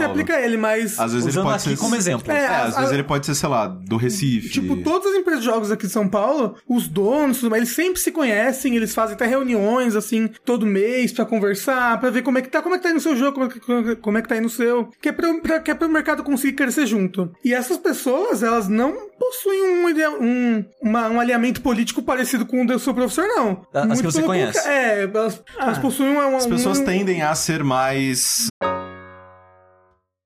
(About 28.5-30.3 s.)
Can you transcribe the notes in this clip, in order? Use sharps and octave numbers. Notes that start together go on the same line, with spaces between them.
F#2 C#5 A#5 D#6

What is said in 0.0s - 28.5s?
se aplica a ele, mas. Às vezes ele Usando pode aqui ser. como exemplo. É, É, às a- vezes a- ele pode ser, sei lá, do Recife. Tipo, todas as empresas de jogos aqui de São Paulo, os donos, eles sempre se conhecem, eles fazem até reuniões, assim, todo mês pra conversar, pra ver como é que tá, como é que tá aí no seu jogo, como é que, como é que tá aí no seu. Que é, pra, pra, que é pro mercado conseguir crescer junto. E essas pessoas, elas não possuem um, um, uma- um alinhamento político parecido com o do seu professor, não. As Muito que você conhece. contra- É, elas, elas possuem uma, uma- As pessoas um- tendem a ser mais.